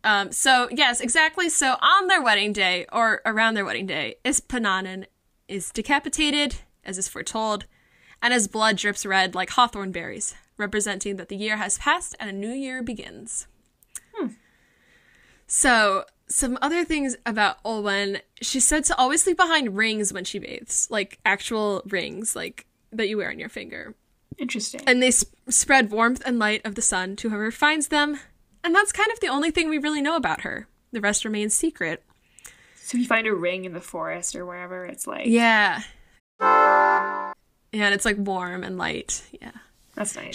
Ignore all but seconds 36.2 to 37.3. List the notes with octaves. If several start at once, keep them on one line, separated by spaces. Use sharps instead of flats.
G3 D4 F4 A4 C5